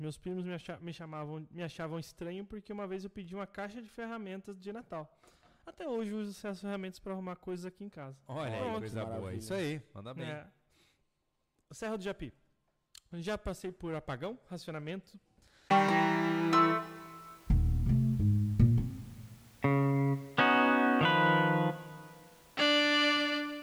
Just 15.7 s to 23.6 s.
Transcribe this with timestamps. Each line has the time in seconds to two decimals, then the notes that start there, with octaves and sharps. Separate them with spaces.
15.71 D#3 G3 G5 C#6
15.88 E3 A#5
16.53 A3 E4 C6 E6
17.50 D#1 B3
17.86 C3 A3
18.19 G#2
18.59 A#2
18.78 C4
19.64 C#3
20.38 B3 C#4 D#4 F#4
21.01 D#3 F3 B4
22.57 D4 D5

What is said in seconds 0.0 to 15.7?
Meus primos me, acha- me chamavam, me achavam estranho porque uma vez eu pedi uma caixa de ferramentas de Natal. Até hoje eu uso essas ferramentas para arrumar coisas aqui em casa. Olha aí, coisa boa. Isso aí, manda bem. É. Serra do Japi. Já passei por apagão, racionamento,